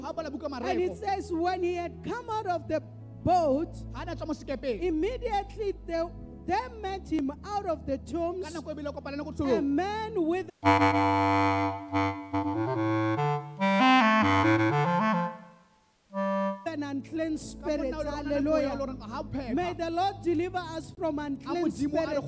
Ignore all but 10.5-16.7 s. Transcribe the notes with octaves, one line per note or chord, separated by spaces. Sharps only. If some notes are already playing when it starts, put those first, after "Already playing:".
G2
G2
G2
G2
G2
G2
A2
C3
A2
D3
G3
C4
A3
G2
A2
A2
D3
F3
A3
F3
G3